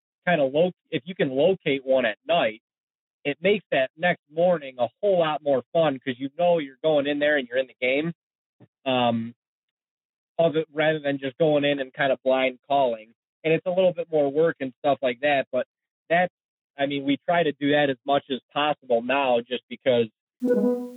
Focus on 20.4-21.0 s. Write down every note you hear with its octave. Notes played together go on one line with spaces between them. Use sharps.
B3
B4
G#3
B3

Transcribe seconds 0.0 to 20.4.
kind of lo- if you can locate one at night, it makes that next morning a whole lot more fun because you know you're going in there and you're in the game. Um, of it rather than just going in and kind of blind calling. And it's a little bit more work and stuff like that. But that's, I mean, we try to do that as much as possible now just because